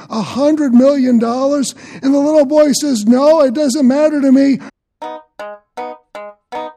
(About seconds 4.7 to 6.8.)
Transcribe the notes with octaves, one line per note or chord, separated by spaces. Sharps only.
B3 D#4
G#3
B3 D#4
G#3
B3 D#4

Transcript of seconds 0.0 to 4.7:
A hundred million dollars? And the little boy says, No, it doesn't matter to me.